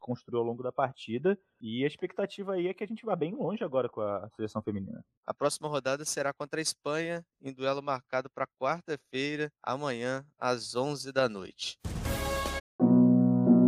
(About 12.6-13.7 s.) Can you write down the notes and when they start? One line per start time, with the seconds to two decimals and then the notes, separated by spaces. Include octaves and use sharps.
12.80 B2 F#3 B3 F#4
13.47 B2 F#3 B3 F#4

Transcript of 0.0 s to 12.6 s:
construiu ao longo da partida, e a expectativa aí é que a gente vá bem longe agora com a seleção feminina. A próxima rodada será contra a Espanha, em duelo marcado para quarta-feira, amanhã, às 11 da noite.